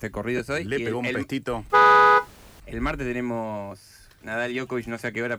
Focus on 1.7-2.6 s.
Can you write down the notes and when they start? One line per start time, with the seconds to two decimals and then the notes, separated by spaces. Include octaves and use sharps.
1.73 G#4 B4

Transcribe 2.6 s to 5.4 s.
El martes tenemos Nadal Djokovic, no sé a qué hora,